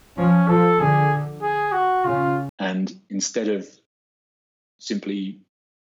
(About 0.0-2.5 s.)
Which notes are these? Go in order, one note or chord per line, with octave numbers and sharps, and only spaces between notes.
F3 C#4
F3 A4
D3 G#4
G#4
F#4
C#3 F4